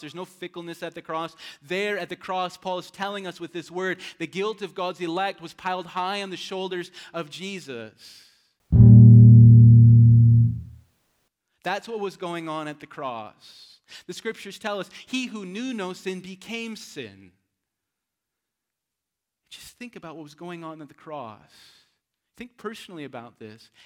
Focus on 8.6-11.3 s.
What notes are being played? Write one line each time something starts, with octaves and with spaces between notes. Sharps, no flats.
E2 A#2 G3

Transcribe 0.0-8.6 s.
There's no fickleness at the cross. There at the cross, Paul is telling us with this word the guilt of God's elect was piled high on the shoulders of Jesus.